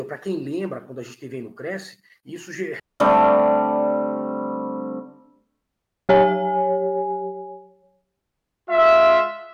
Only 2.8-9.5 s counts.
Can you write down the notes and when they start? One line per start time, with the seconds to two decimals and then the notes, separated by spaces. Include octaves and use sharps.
3.00 D3 G3 A3 C4
6.09 F#3 G4 C#5 G#5
8.70 G#3 F4 E5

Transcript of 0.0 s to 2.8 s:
Para quem lembra, quando a gente esteve no Cresce, isso